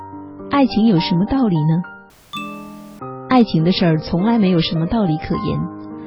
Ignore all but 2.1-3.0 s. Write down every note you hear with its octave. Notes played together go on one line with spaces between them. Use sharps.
E3 G#3 D4 D6 E7